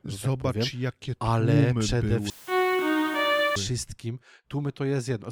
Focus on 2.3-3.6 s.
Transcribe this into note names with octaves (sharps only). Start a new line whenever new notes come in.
F#4
D#4
D5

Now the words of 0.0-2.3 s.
tak Zobacz, powiem. jakie tłumy Ale przede były.